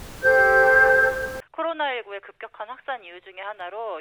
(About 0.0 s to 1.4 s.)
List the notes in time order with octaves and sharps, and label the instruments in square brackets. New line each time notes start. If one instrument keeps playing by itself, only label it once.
[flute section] G4 A4 C5 G6